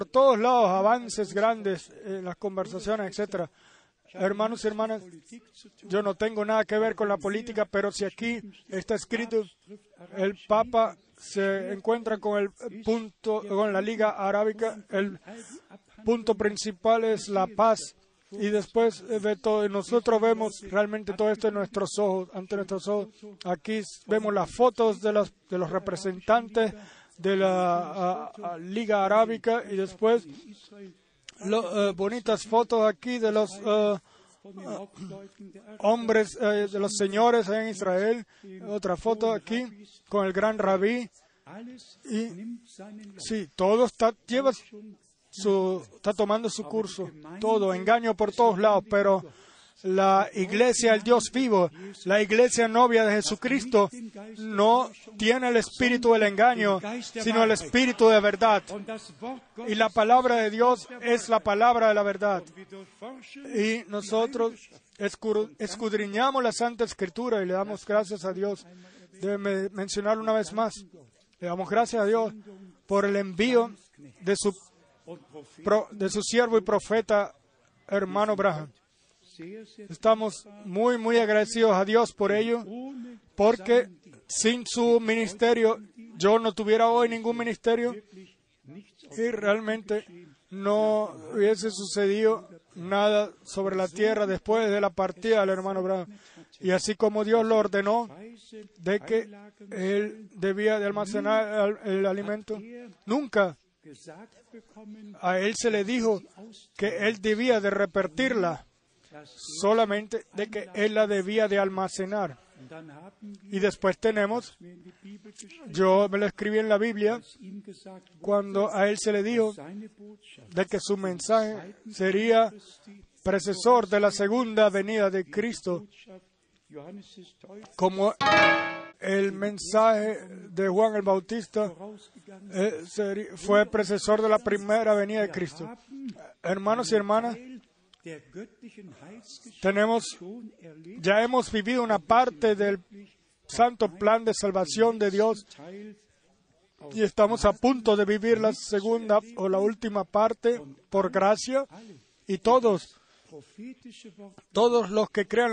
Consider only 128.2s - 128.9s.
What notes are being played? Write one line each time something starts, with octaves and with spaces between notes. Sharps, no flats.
C#4
D#5
E4
D4
C#5